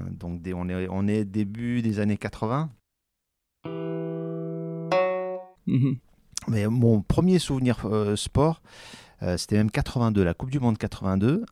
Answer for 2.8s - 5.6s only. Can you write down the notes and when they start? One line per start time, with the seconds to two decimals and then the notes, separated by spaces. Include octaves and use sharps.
3.65 E3 G4
4.92 F#3